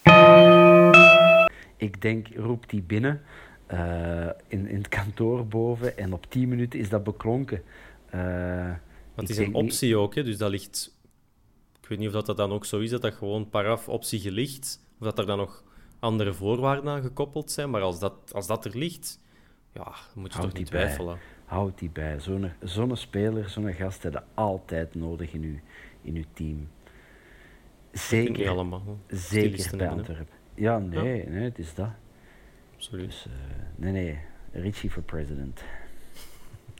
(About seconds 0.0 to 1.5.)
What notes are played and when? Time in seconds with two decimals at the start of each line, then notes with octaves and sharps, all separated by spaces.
0.07 F3 D#5
0.94 E5